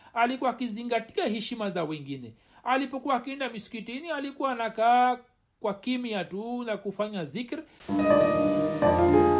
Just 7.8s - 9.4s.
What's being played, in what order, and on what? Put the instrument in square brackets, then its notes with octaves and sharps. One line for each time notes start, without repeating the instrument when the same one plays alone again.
[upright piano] G2
D#5
D#3 D5
D#5
G2
D#3
F2 D5
F4
D3
G#4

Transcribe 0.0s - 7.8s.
alikuwa akizingatia heshima za wengine. Alipokuwa akienda misikitini alikuwa anakaa kwa kimya tu na kufanya zikr